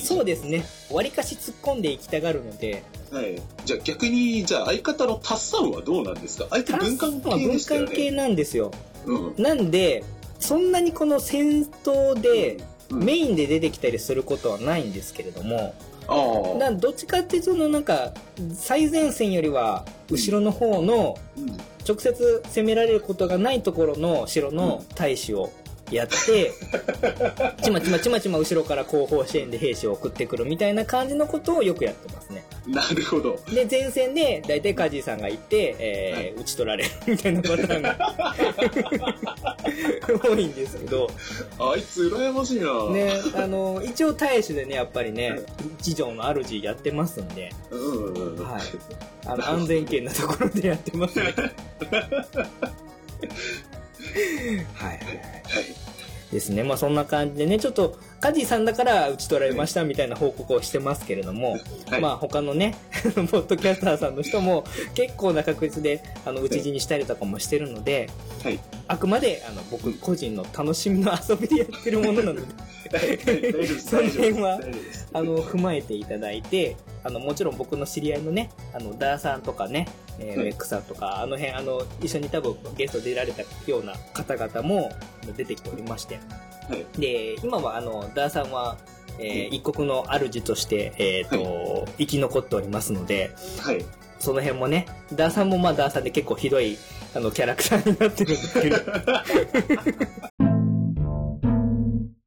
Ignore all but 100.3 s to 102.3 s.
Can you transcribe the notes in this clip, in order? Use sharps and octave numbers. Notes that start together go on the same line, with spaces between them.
A2 E3 A3 C4
G1 D2
D1 A2 A#3 B3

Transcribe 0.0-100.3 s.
そうですね。割かし突っ込んでいきたがるので、はい。じゃあ逆に、じゃあ相方のタッサンはどうなんですか？相手文官系で文したよ官系ね。なんですよ。うん。なんで、そんなにこの戦闘で、うんメインで出てきたりすることはないんですけれども、ああ。などっちかっていうと、そのなんか、最前線よりは、後ろの方の、うん直接攻められることがないところの城の大使をやって、ちまちまちまちま後ろから後方支援で兵士を送ってくるみたいな感じのことをよくやってますね。なるほど。で、前線で、大体カジーさんが行って、えー、打ち取られるみたいなパターンが多いんですけど、あいつ羨ましいな。。ね、あの、一応大使でね、やっぱりね、一条の主やってますんで、うんうんうん。はい。あの、安全圏なところでやってますね。はいはい。ですね。まあそんな感じでね、ちょっと、カジーさんだから打ち取られましたみたいな報告をしてますけれども、はいまあ他のね、ポッドキャスターさんの人も結構な確率で、あの、打ち死にしたりとかもしてるので、はい。あくまで、あの、僕個人の楽しみの遊びでやってるものなので。その辺は。あの、踏まえていただいて、あの、もちろん僕の知り合いのね、あの、ダーさんとかね、えーはいメックさんとか、あの辺、あの、一緒に多分ゲスト出られたような方々も出てきておりまして。はい。で、今はあの、ダーさんは、えー一国の主として、えっ、と、生き残っておりますので、はい。その辺もね、ダーさんもまあダーさんで結構ひどい、あの、キャラクターになってるんですけど。